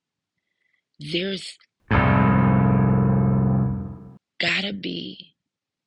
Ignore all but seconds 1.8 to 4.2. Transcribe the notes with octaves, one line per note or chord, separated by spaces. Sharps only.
C2 F2 G#2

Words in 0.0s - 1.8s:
there's